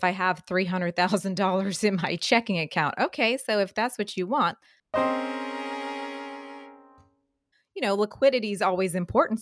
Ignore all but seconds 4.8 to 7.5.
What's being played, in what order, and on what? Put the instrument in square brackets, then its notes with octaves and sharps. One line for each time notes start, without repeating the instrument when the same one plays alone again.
[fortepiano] C4 C5 D#5 [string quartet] C#4 G#4 A#4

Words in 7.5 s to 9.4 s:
you know, liquidity is always important.